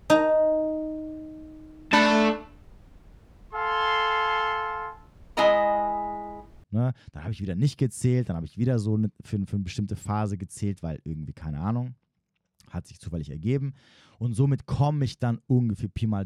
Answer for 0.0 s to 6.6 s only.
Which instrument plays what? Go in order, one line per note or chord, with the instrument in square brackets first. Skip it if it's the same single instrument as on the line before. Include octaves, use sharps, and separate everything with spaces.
[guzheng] D#4 A#5
[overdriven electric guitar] A3 A5 [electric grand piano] D4 B5
[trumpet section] A4 F5 G#5 C6
[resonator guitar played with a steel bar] G#3 E4 D#5 G#5 A#5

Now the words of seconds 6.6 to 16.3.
ne? dann habe ich wieder nicht gezählt, dann habe ich wieder so eine, für, für eine bestimmte Phase gezählt, weil irgendwie, keine Ahnung, hat sich zufällig ergeben. Und somit komme ich dann ungefähr Pi mal